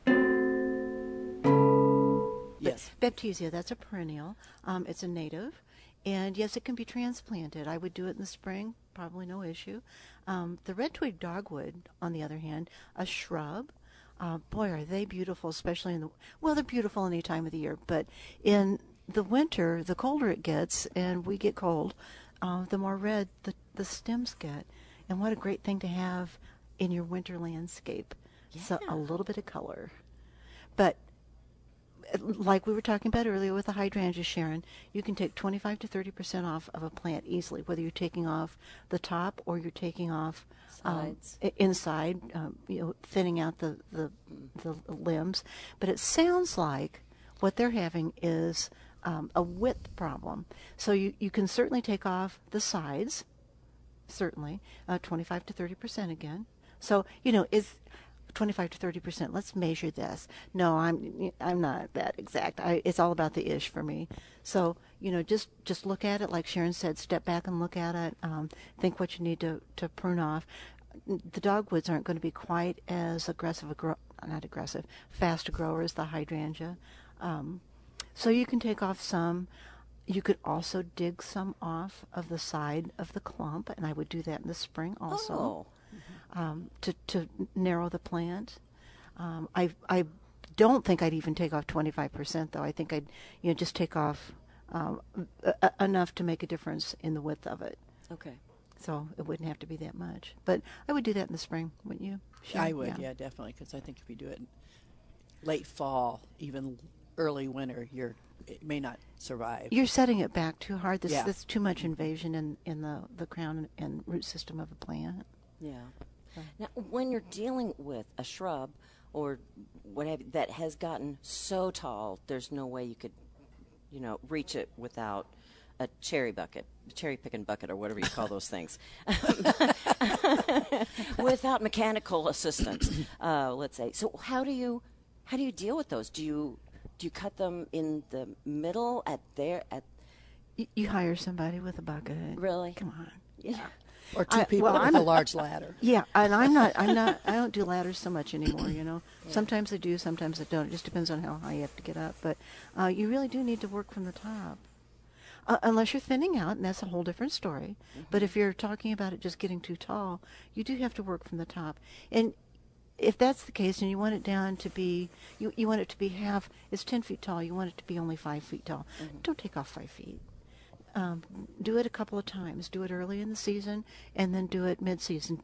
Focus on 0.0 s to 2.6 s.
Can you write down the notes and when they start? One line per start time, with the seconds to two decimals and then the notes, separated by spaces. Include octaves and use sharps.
0.07 A3 C4 F#4 A6
1.44 C#2 F#2 C#3 A4 B4 B5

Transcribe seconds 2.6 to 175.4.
But Yes. Baptisia, that's a perennial. Um, it's a native, and yes, it can be transplanted. I would do it in the spring, probably no issue. Um, the red twig dogwood, on the other hand, a shrub. Uh, boy, are they beautiful, especially in the well, they're beautiful any time of the year, but in the winter, the colder it gets, and we get cold, uh, the more red the the stems get. And what a great thing to have in your winter landscape. So a little bit of color. But like we were talking about earlier with the hydrangea, Sharon, you can take 25 to 30 percent off of a plant easily, whether you're taking off the top or you're taking off um, Sides. i- inside, um, you know, thinning out the, the the limbs. But it sounds like what they're having is um, a width problem. So you you can certainly take off the sides, certainly, uh, 25 to 30 percent again. So you know is 25 to 30 percent. Let's measure this. No, I'm I'm not that exact. I, it's all about the ish for me. So you know, just just look at it like Sharon said. Step back and look at it. Um, think what you need to to prune off. The dogwoods aren't going to be quite as aggressive, a grow, not aggressive, fast a grower as the hydrangea. Um, so you can take off some. You could also dig some off of the side of the clump, and I would do that in the spring also Oh. Um, to to narrow the plant. Um, I I don't think I'd even take off twenty five percent though. I think I'd you know just take off um, a- enough to make a difference in the width of it. okay. So it wouldn't have to be that much. But I would do that in the spring, wouldn't you? Sure, I would, yeah, definitely, because I think if you do it late fall, even early winter, you're it may not survive. You're setting it back too hard. This, Yeah. That's too much invasion in, in the, the crown and root system of a plant. Yeah. Now, when you're dealing with a shrub or whatever that has gotten so tall, there's no way you could, you know, reach it without a cherry bucket, cherry picking bucket, or whatever you call those things, without mechanical assistance. Uh, let's say. So, how do you how do you deal with those? Do you do you cut them in the middle at their at You, you hire somebody with a bucket. Really? Come on. yeah? Or two I- people well, with I'm- a large ladder. Yeah, and I'm not. I'm not. I don't do ladders so much anymore. You know, sometimes I do, sometimes I don't. It just depends on how high you have to get up. But uh, you really do need to work from the top, uh, unless you're thinning out, and that's a whole different story. But if you're talking about it just getting too tall, you do have to work from the top. And if that's the case, and you want it down to be, you you want it to be half. It's ten feet tall. You want it to be only five feet tall. Don't take off five feet um, do it a couple of times. Do it early in the season and then do it mid-season.